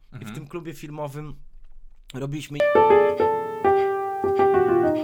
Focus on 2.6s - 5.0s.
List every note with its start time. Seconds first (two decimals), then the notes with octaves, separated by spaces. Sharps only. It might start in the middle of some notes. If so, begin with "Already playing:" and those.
Already playing: D5
2.75 A4
2.90 G#4
3.20 A4
3.64 G4
4.24 G4
4.39 G4
4.54 F#4
4.68 F4
4.83 D#4